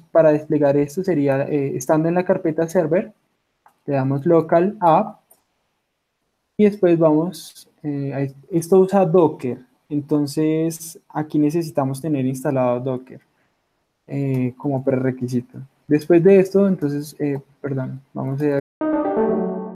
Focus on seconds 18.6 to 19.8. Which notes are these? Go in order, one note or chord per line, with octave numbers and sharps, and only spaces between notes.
D#4
D4
G4
A3
F#3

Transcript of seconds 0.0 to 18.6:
para desplegar esto sería, eh, estando en la carpeta server, le damos local app y después vamos, eh, esto usa Docker, entonces aquí necesitamos tener instalado Docker como prerequisito. Después de esto, entonces, perdón, vamos a